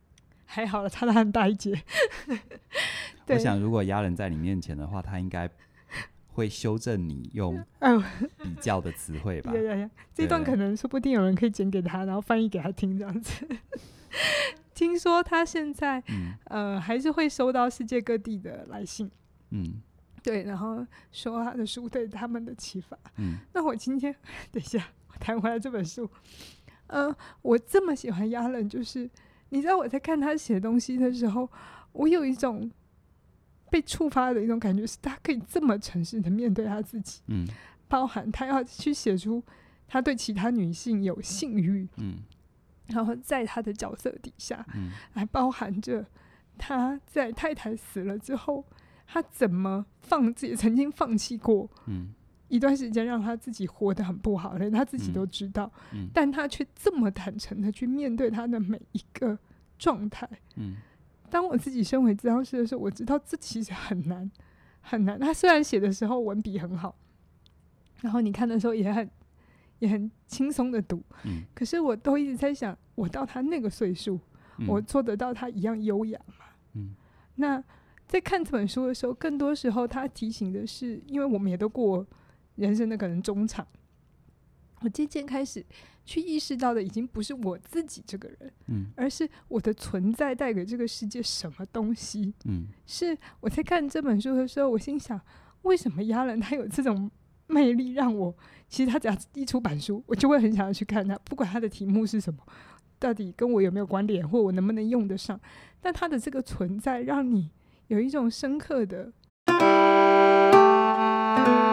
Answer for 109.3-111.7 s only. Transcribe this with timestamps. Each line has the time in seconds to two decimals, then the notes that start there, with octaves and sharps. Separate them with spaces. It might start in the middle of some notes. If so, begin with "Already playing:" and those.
109.48 F4
109.59 G3 E4
110.52 A3 G4
110.98 A3
111.37 C4
111.45 B3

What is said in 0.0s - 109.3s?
还好了，差他很大一截。我想，如果压人在你面前的话，他应该。会修正你用比较的词汇吧？这段可能说不定有人可以剪给他，然后翻译给他听这样子。听说他现在、嗯、呃还是会收到世界各地的来信，嗯，对，然后说他的书对他们的启发。嗯， 那我今天等一下我谈回来这本书，呃，我这么喜欢亚伦，就是你知道我在看他写东西的时候，我有一种。被触发的一种感觉是，他可以这么诚实的面对他自己，嗯，包含他要去写出他对其他女性有性欲，嗯，然后在他的角色底下，嗯，还包含着他在太太死了之后，他怎么放自己曾经放弃过，嗯，一段时间让他自己活得很不好，连他自己都知道，嗯，但他却这么坦诚的去面对他的每一个状态，嗯。当我自己身为咨商师的时候，我知道这其实很难，很难。他虽然写的时候文笔很好，然后你看的时候也很也很轻松的读，嗯，可是我都一直在想，我到他那个岁数，嗯，我做得到他一样优雅吗？嗯，那在看这本书的时候，更多时候他提醒的是，因为我们也都过人生的可能中场。我渐渐开始去意识到的，已经不是我自己这个人，嗯，而是我的存在带给这个世界什么东西，嗯，是我在看这本书的时候，我心想，为什么亚兰他有这种魅力，让我？其实他只要一出版书，我就会很想要去看他，不管他的题目是什么，到底跟我有没有关联，或我能不能用得上，但他的这个存在，让你有一种深刻的